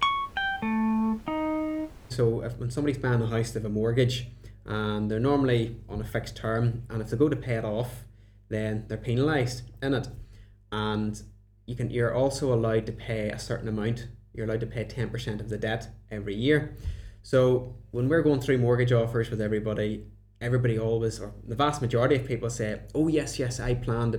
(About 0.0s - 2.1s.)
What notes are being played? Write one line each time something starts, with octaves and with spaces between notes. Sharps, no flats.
C#6
G5
A3
D#4